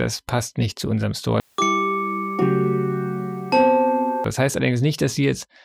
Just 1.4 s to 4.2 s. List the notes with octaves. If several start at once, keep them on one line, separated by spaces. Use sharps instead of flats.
G3 E4 G4 D6 C#7
C#3 F#3 A3 F#4 G4
B3 C4 C5 A5